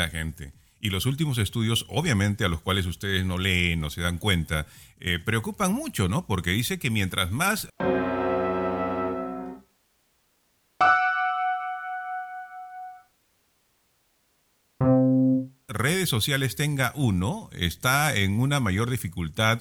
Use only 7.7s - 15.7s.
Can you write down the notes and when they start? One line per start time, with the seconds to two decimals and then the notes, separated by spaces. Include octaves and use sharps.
7.80 C2 F#2 F#3 C5 E5
10.81 F#5 D6 E6 F#6
14.81 C3